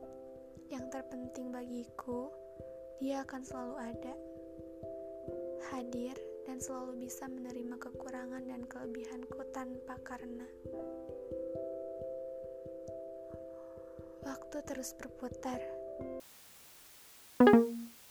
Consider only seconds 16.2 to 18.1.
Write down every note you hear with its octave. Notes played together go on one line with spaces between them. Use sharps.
B3
G#4
A#3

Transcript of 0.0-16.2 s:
Yang terpenting bagiku, dia akan selalu ada, hadir, dan selalu bisa menerima kekurangan dan kelebihanku tanpa karena. Waktu terus berputar,